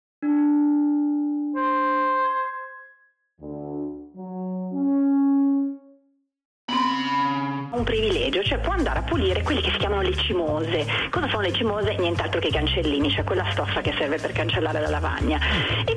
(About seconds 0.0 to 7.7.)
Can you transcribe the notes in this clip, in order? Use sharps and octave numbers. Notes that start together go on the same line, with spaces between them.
D4
C5
G#6
D2
F#3
C#4
C#3 B3 C4 B5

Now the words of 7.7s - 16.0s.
un privilegio, cioè può andare a pulire quelle che si chiamano le cimose. Cosa sono le cimose? Nient'altro che i cancellini, cioè quella stoffa che serve per cancellare la lavagna. E